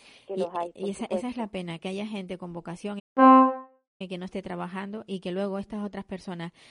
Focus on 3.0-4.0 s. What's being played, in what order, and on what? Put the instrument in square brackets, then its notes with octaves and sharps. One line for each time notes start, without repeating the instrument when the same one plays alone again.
[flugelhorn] C4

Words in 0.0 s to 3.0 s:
que Y, los hay y esa, esa es la pena, que haya gente con vocación